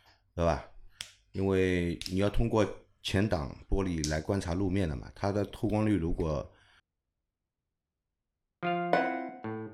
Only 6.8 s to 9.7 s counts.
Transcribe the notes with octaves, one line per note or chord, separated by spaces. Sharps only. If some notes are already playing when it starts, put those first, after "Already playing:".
F3 F4 F5
C4 E4 F4 F#5
A2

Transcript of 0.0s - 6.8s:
对吧？因为你要通过前挡玻璃来观察路面的嘛，它的透光率如果